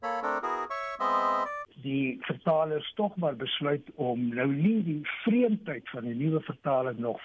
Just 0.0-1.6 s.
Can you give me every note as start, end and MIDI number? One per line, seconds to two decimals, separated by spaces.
0.03 0.20 58
0.03 0.20 69
0.03 0.20 73
0.03 0.20 83
0.23 0.38 57
0.23 0.38 60
0.23 0.38 62
0.23 0.38 69
0.23 0.38 70
0.42 0.64 59
0.42 0.64 64
0.42 0.64 66
0.42 0.64 68
0.42 0.64 70
0.70 0.95 73
0.70 0.95 76
0.70 0.95 85
1.00 1.44 56
1.00 1.44 59
1.00 1.44 60
1.00 1.44 75
1.00 1.44 76
1.45 1.62 74